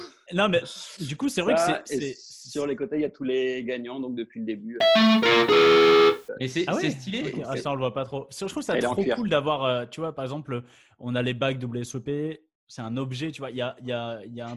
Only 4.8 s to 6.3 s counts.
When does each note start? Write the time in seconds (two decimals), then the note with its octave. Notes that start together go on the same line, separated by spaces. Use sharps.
4.81 E5
4.95 A3
5.23 F4 A#4
5.49 G#4 B4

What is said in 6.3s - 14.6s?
euh, Mais c'est Ah ouais c'est stylé. Ah, ça, on le voit pas trop. Je trouve ça trop cool d'avoir, euh, tu vois, par exemple, on a les bagues WSOP, c'est un objet, tu vois, il y a, il y, a, il y a un